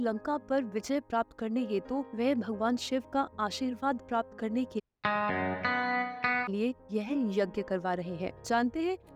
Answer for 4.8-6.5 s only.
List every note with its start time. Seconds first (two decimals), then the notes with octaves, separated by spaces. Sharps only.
5.05 G#3
5.29 F#2
5.65 B3
6.24 B3